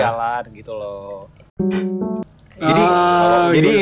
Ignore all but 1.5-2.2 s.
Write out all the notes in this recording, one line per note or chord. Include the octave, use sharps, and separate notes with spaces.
F#3 G3
A3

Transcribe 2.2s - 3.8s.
Jadi Oh, jadi gitu.